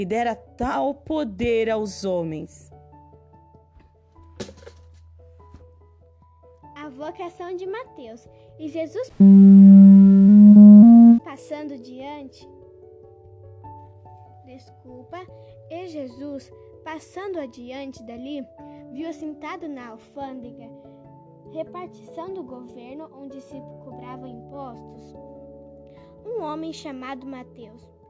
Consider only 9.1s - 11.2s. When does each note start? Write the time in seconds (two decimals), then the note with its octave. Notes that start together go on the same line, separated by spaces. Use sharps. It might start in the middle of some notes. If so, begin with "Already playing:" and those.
9.20 G3
10.28 G#3
10.56 G#3
10.83 A#3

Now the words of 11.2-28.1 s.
passando diante, desculpa, e Jesus, passando adiante dali, viu assentado na alfândega, repartição do governo onde se cobravam impostos, um homem chamado Mateus.